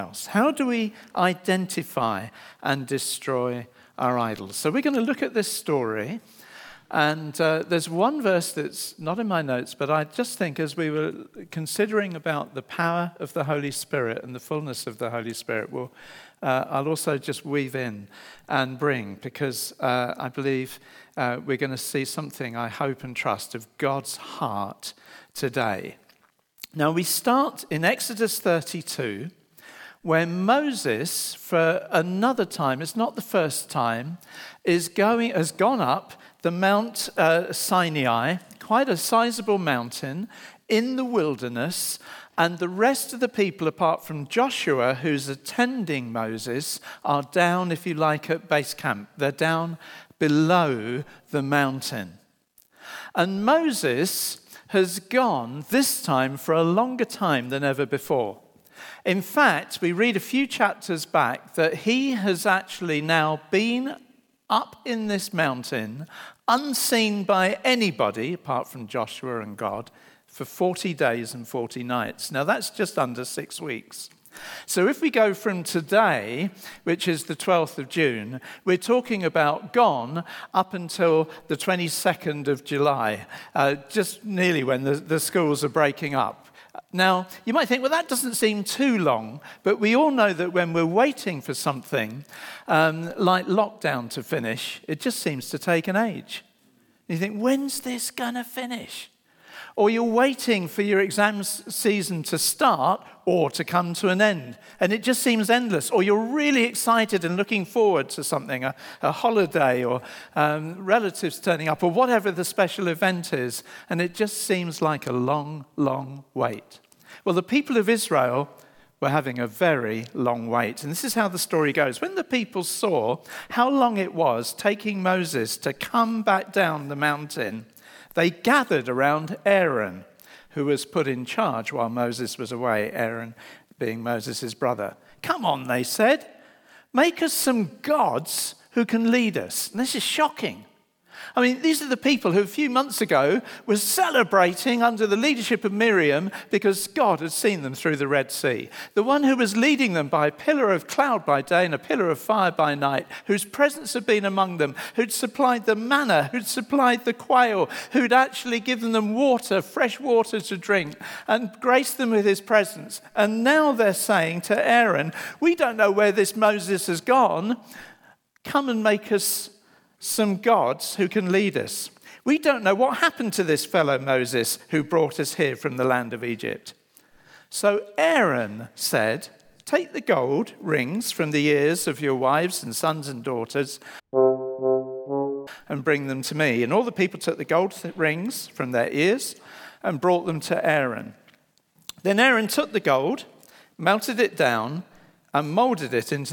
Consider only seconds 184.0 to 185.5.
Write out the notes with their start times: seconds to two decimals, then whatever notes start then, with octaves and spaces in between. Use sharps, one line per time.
184.14 C3
184.61 C3
185.09 C#3